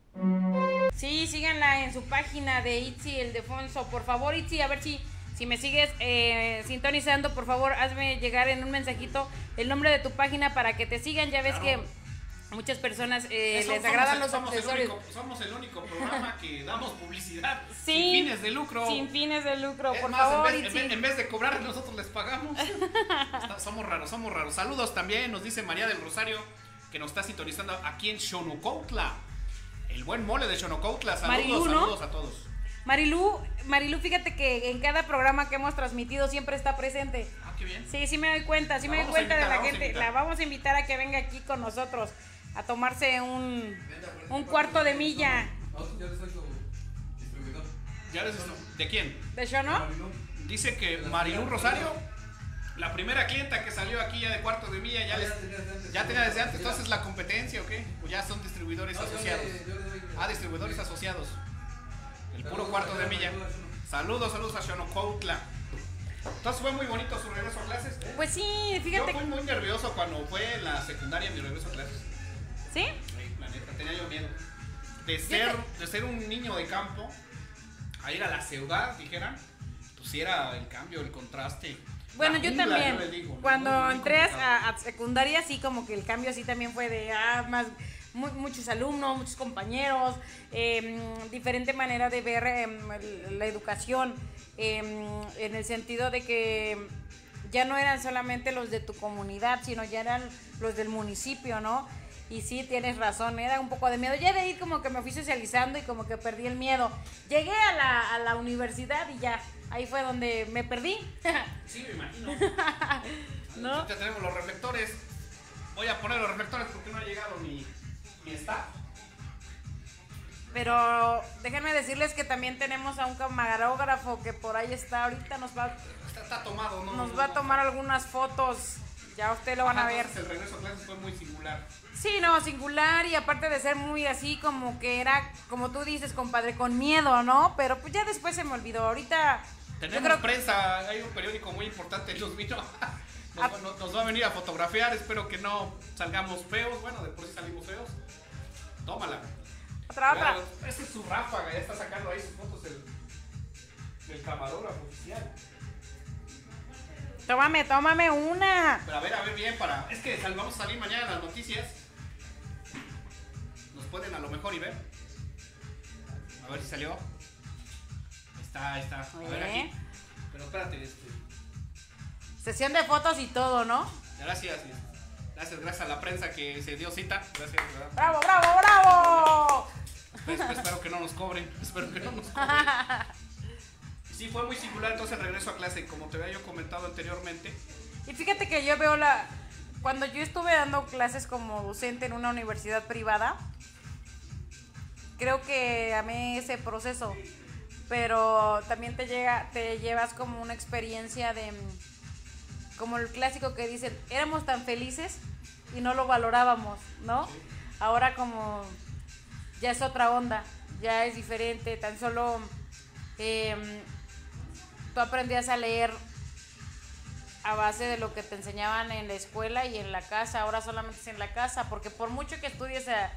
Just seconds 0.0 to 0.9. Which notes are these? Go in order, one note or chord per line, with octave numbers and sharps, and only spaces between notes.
F#3
C5